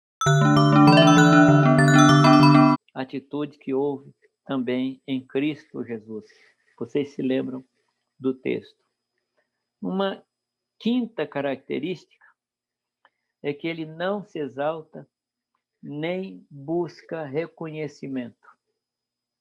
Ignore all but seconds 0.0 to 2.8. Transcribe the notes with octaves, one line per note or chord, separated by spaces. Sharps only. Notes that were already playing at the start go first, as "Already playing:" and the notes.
E6
D3 F#6
A3 D4
D3 D6
A3 D4
E3 B5
D5
E5
D4
E6
E3 F#6
D4
D3
B3 D4
D3 A6
F#6
B3 D4 E6
D3 D6
B3 D4 B5
D6
D3 B5
B3 D4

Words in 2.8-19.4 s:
atitude que houve também em Cristo Jesus. Vocês se lembram do texto. Uma quinta característica é que ele não se exalta nem busca reconhecimento.